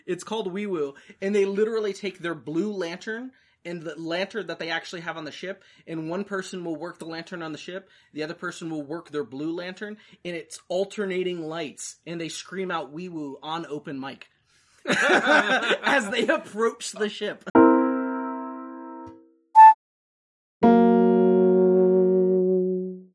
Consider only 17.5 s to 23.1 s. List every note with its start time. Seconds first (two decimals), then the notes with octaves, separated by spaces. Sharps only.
17.55 C4 E4 A#4
19.56 A5
20.63 F#3 A#3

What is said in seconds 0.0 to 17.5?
It's called wee woo, and they literally take their blue lantern and the lantern that they actually have on the ship, and one person will work the lantern on the ship, the other person will work their blue lantern, and it's alternating lights, and they scream out wee woo on open mic. As they approach the ship.